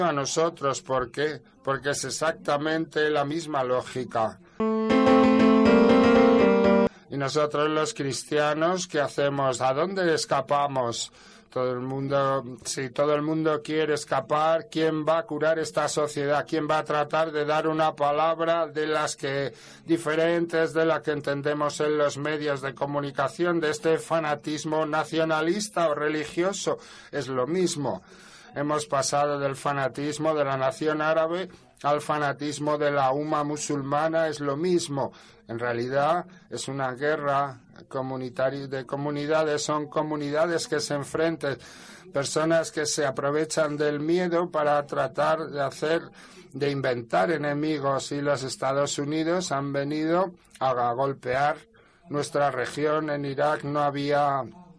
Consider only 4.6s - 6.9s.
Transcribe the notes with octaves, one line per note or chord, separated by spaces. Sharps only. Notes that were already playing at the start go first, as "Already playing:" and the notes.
Already playing: A3
A3 C4
A3 C4
A3
A3 C4
G3 A#3
A3 C4
A#3
A3 C4
G3 A#3
G3 A#3